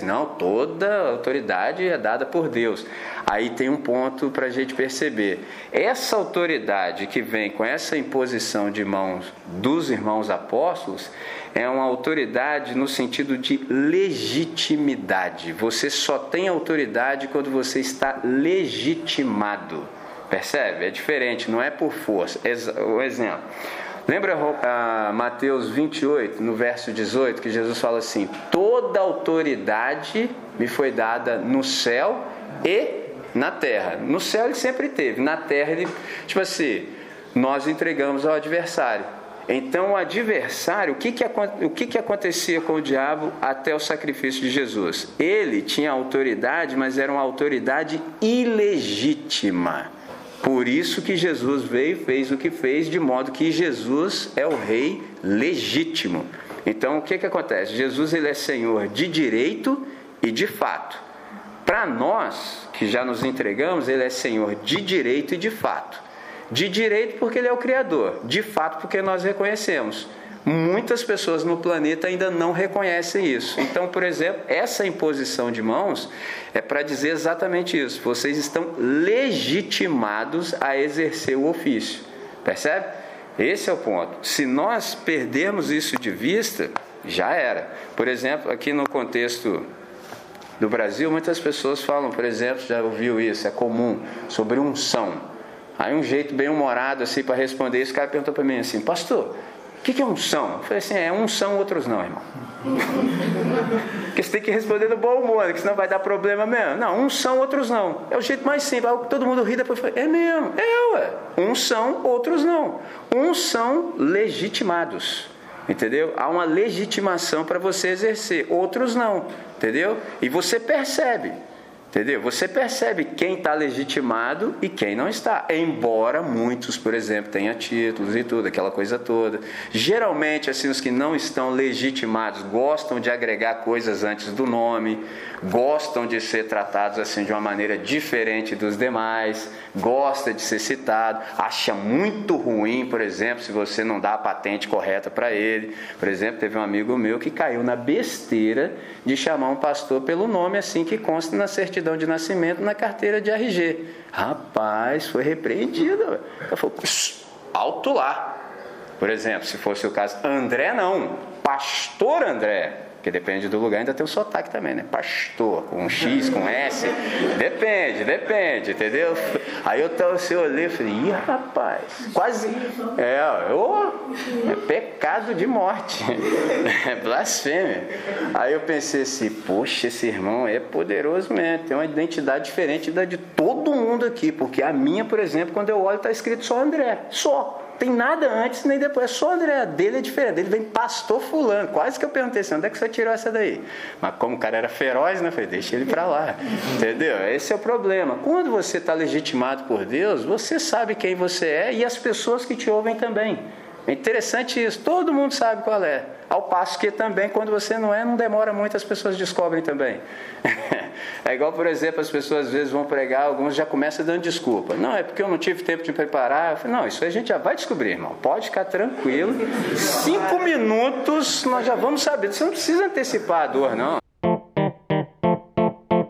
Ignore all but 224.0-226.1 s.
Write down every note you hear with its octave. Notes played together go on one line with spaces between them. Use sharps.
F3 A3
D#3 G3
D#3 G3
F3 A3
F3 A3
F3 A3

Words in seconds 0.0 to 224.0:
Não, toda autoridade é dada por Deus. Aí tem um ponto para a gente perceber. Essa autoridade que vem com essa imposição de mãos dos irmãos apóstolos é uma autoridade no sentido de legitimidade. Você só tem autoridade quando você está legitimado. Percebe? É diferente, não é por força. O exemplo. Lembra uh, Mateus 28, no verso 18, que Jesus fala assim: Toda autoridade me foi dada no céu e na terra. No céu ele sempre teve, na terra ele, tipo assim, nós entregamos ao adversário. Então, o adversário, o que, que, o que, que acontecia com o diabo até o sacrifício de Jesus? Ele tinha autoridade, mas era uma autoridade ilegítima. Por isso que Jesus veio e fez o que fez, de modo que Jesus é o rei legítimo. Então o que, que acontece? Jesus ele é Senhor de direito e de fato. Para nós que já nos entregamos, ele é Senhor de direito e de fato. De direito porque ele é o Criador, de fato porque nós reconhecemos. Muitas pessoas no planeta ainda não reconhecem isso. Então, por exemplo, essa imposição de mãos é para dizer exatamente isso. Vocês estão legitimados a exercer o ofício. Percebe? Esse é o ponto. Se nós perdermos isso de vista, já era. Por exemplo, aqui no contexto do Brasil, muitas pessoas falam, por exemplo, já ouviu isso, é comum, sobre unção. Aí um jeito bem humorado assim para responder isso, o cara perguntou para mim assim, pastor, o que, que é unção? Eu falei assim, é uns são, outros não, irmão. Porque você tem que responder no bom humor, que senão vai dar problema mesmo. Não, uns são, outros não. É o jeito mais simples. Todo mundo ri depois fala, é mesmo, é ué. Uns são, outros não. Uns são legitimados. Entendeu? Há uma legitimação para você exercer, outros não. Entendeu? E você percebe. Entendeu? Você percebe quem está legitimado e quem não está. Embora muitos, por exemplo, tenham títulos e tudo, aquela coisa toda. Geralmente, assim, os que não estão legitimados gostam de agregar coisas antes do nome, gostam de ser tratados assim de uma maneira diferente dos demais, gosta de ser citado, acha muito ruim, por exemplo, se você não dá a patente correta para ele. Por exemplo, teve um amigo meu que caiu na besteira de chamar um pastor pelo nome assim que consta na certidão de nascimento na carteira de RG. Rapaz, foi repreendido. Eu falei, alto lá. Por exemplo, se fosse o caso, André não, pastor André. Porque depende do lugar, ainda tem o sotaque também, né? Pastor, com um X, com S. Depende, depende, entendeu? Aí eu tava assim, olhei e falei, ih, rapaz, quase. É, eu, é pecado de morte. É blasfêmia. Aí eu pensei assim, poxa, esse irmão é poderoso mesmo, tem uma identidade diferente da de todo mundo aqui. Porque a minha, por exemplo, quando eu olho, está escrito só André. Só tem nada antes nem depois. É só André. Dele é diferente. Ele vem pastor fulano. Quase que eu perguntei assim, onde é que você tirou essa daí? Mas como o cara era feroz, né? Eu falei, deixa ele para lá. Entendeu? Esse é o problema. Quando você está legitimado por Deus, você sabe quem você é e as pessoas que te ouvem também. É interessante isso, todo mundo sabe qual é. Ao passo que também, quando você não é, não demora muito, as pessoas descobrem também. é igual, por exemplo, as pessoas às vezes vão pregar, alguns já começam dando desculpa. Não, é porque eu não tive tempo de preparar. Falei, não, isso a gente já vai descobrir, irmão. Pode ficar tranquilo. Cinco minutos nós já vamos saber. Você não precisa antecipar a dor, não.